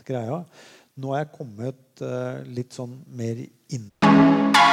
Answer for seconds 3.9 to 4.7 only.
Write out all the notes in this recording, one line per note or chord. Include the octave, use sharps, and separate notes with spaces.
E3 G#3 C#4
F5 G#5 B5 C#6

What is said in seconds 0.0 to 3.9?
greia. Nå har jeg kommet eh, litt sånn mer inn